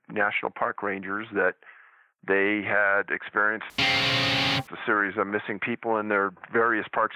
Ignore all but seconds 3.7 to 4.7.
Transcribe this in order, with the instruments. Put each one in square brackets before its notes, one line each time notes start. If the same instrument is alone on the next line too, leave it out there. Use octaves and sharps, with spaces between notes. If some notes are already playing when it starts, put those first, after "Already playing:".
[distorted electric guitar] C#3 C4